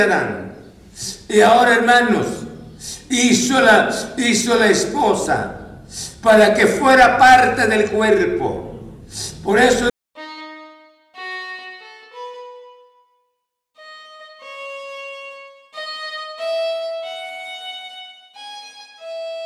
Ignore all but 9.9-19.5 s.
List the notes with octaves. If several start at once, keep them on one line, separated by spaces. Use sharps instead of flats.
D#4
F#4
A4
B4
D#5
C#5
D#5
E5
F#5
G#5
E5